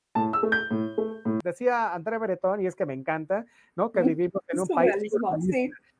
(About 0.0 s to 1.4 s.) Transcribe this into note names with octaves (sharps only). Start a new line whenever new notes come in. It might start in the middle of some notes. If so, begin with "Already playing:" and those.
A2 A5
E6
A3
G6
A2
A3
A2